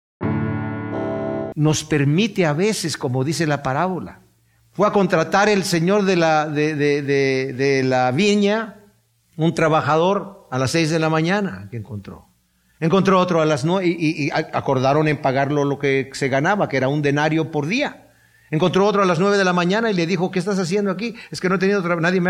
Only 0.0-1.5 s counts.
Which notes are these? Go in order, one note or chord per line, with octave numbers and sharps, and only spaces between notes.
F#2 A2 D3
C2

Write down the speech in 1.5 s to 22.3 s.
nos permite a veces, como dice la parábola, fue a contratar el señor de la, de, de, de, la viña, un trabajador a las seis de la mañana que encontró. Encontró otro a las nueve y, acordaron en pagarlo lo que se ganaba, que era un denario por día. Encontró otro a las nueve de la mañana y le dijo, ¿qué estás haciendo aquí? Es que no he tenido, nadie me